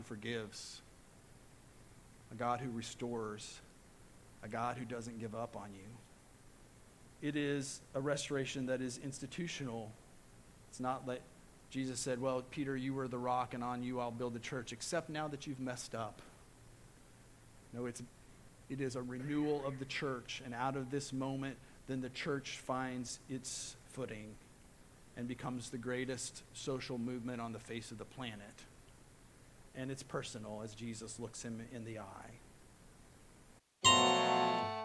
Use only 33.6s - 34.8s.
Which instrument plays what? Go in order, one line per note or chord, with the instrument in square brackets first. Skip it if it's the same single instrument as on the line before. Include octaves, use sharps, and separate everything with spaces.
[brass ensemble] B2 F3 F#3 [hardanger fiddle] A3 F#5 [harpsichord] A#5 C6